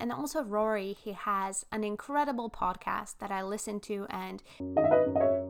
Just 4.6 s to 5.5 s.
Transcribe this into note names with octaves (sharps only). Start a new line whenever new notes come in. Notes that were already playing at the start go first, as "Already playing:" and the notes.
Already playing: F#2
D#3 D#5
E5
B4 D#5
F#2
D#5
C#5 E5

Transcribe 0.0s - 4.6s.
And also, Rory, he has an incredible podcast that I listen to and